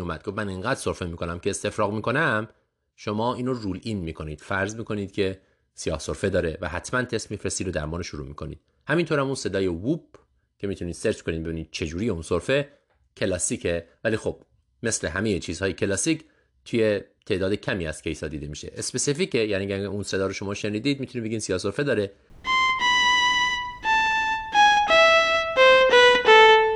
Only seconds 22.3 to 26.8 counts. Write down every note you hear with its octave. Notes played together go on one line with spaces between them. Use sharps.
C6
B5
A5
G#5
E5
C5
B4
A4